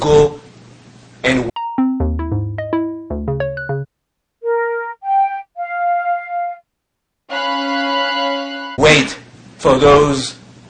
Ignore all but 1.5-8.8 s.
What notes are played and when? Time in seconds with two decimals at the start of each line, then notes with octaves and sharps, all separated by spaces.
1.56 A#5
1.78 C4
2.00 D#2
2.19 E4
2.32 G#2
2.58 D#5
2.73 E4
3.10 D2
3.28 C#3
3.40 C#5
3.57 F#6
3.69 C#3
4.43 A#4
5.04 G5
5.57 F5
7.31 C#4 F5 B5 F#6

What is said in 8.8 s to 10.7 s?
wait for those